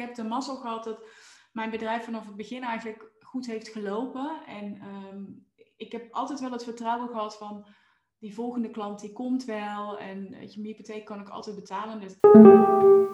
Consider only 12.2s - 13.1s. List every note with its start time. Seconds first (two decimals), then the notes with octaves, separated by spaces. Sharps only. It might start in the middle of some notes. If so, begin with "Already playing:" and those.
12.24 G#4
12.35 A3
12.45 G4